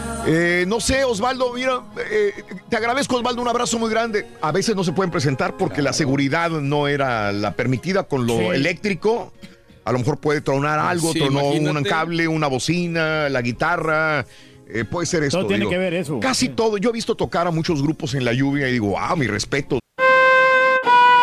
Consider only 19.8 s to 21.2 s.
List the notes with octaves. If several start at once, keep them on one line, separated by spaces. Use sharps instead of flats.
C5
B4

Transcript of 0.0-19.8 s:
Eh, no sé, Osvaldo, mira, eh, te agradezco, Osvaldo, un abrazo muy grande. A veces no se pueden presentar porque la seguridad no era la permitida con lo Sí. eléctrico. A lo mejor puede tronar algo, Sí, tronó un cable, una bocina, la guitarra. Eh, puede ser esto. Todo tiene digo. que ver eso. Casi todo. Yo he visto tocar a muchos grupos en la lluvia y digo, ah, mi respeto,